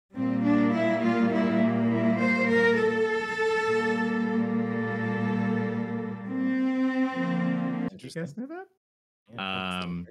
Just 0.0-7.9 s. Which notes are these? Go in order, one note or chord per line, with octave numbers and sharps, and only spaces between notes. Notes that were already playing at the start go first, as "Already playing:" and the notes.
A#2 G3 A#3 C4
D4
E4
F4
E4
E4
C5
A#4
A4
A#2 G3 A#3
A4
C4
D3 F3 A#3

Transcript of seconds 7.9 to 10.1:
Did you Interesting. guys know that? Yeah, um.